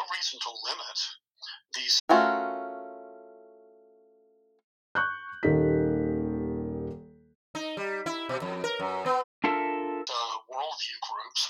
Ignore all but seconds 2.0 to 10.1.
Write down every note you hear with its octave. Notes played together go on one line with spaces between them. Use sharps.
A3 C#4 F4 F#4 A#4
C#6 F#6 G6
D#1 D#3 A#3 G4 B6
D#4
G3
E4
B2
F2
A#4
F#2
B3
D4 F4 A4 A#4 E5